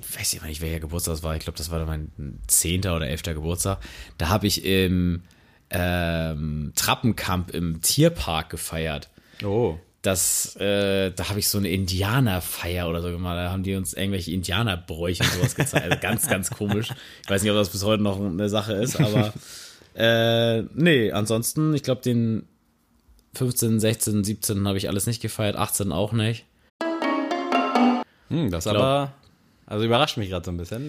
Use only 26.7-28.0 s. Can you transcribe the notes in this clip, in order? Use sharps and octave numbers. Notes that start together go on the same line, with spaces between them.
E4
C#4 D#4
F4
C4 F5
B3 C4 D4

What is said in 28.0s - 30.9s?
Hm, das glaub- aber, also überrascht mich gerade so ein bisschen.